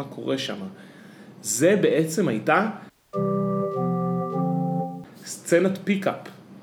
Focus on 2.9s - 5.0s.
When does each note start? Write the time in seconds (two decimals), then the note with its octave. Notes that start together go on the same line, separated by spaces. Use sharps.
3.14 C3 E3 G3 G4
3.73 C3 F3 B3
4.32 D3 F3 C4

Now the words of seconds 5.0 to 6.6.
סצנת פיקאפ.